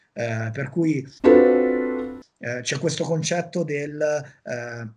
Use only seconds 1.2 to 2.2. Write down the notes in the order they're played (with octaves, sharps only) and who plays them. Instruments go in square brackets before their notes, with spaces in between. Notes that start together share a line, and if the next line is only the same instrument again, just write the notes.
[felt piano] C4 D4 F4 F#4 A4 B4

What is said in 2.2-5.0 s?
c'è questo concetto del